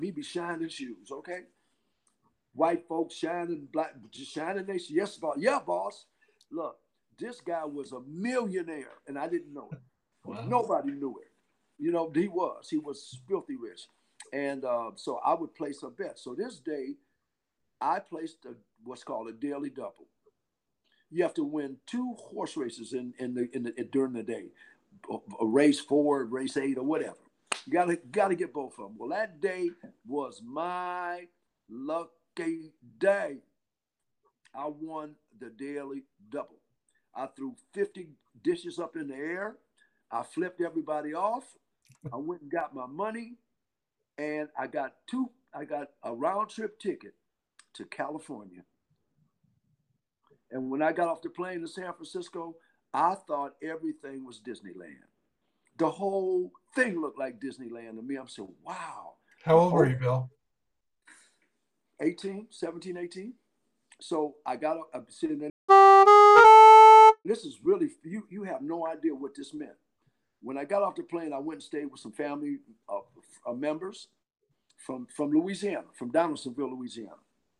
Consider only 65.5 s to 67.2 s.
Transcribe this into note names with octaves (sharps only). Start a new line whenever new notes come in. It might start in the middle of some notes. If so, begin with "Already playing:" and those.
G4
G#4
A#4
A4